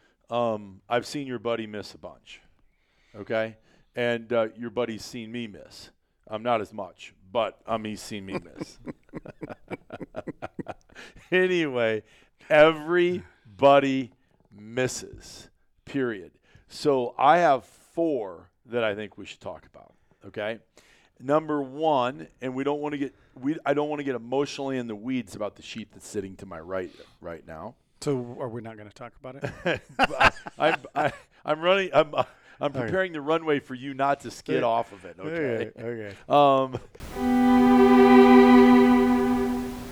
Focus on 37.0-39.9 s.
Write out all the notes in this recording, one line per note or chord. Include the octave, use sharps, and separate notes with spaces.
B3 G4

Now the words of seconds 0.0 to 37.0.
um, I've seen your buddy miss a bunch. Okay, and uh, your buddy's seen me miss. I'm not as much, but um, he's seen me miss. anyway, everybody misses. Period. So I have four that I think we should talk about. Okay. Number one, and we don't want to get we I don't want to get emotionally in the weeds about the sheet that's sitting to my right right now. So are we not going to talk about it? I'm I, I'm running. I'm I'm preparing the runway for you not to skid off of it. Okay. okay. Um,